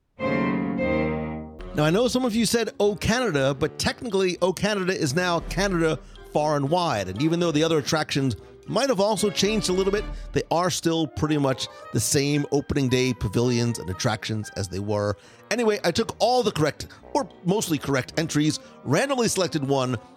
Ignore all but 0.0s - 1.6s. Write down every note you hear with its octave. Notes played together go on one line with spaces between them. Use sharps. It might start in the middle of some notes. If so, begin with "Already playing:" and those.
D#2 C#3 F#3 A3 C5
D#2 D#3 A#3 C5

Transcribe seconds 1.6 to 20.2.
now i know some of you said oh canada but technically oh canada is now canada far and wide and even though the other attractions might have also changed a little bit. They are still pretty much the same opening day pavilions and attractions as they were. Anyway, I took all the correct, or mostly correct, entries, randomly selected one,